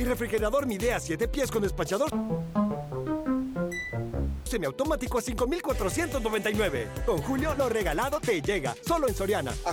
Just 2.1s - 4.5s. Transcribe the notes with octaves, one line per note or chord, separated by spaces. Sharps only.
A3
E3
G#3
D3
C3
D#4
C4
F3
B6
A#2
C#2